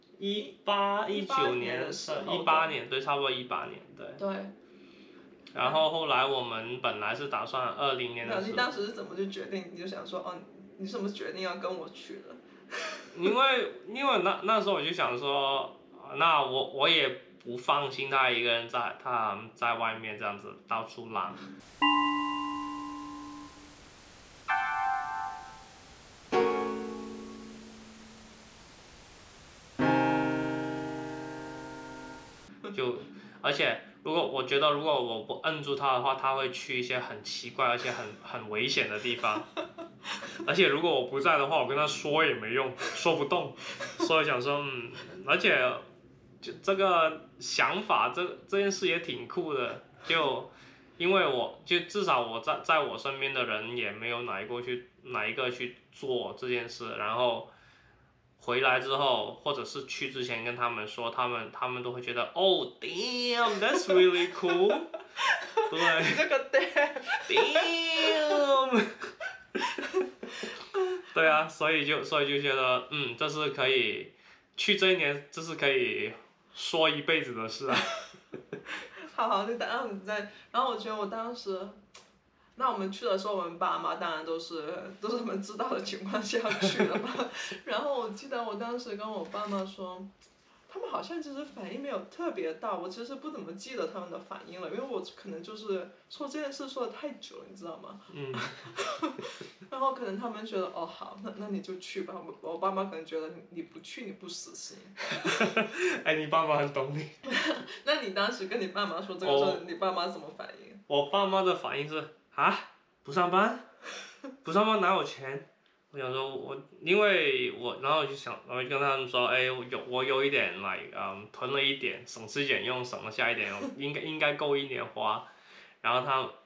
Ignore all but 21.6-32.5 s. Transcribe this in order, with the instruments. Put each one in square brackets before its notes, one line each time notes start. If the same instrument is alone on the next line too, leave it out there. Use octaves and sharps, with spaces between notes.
[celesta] D4 G#5 B5 C6 B6 F7
[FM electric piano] F#5 G5 A5 C6 D6 E6
[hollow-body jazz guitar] A3 C#4 F#4 G#4 A#4
[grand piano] C3 D#3 G#5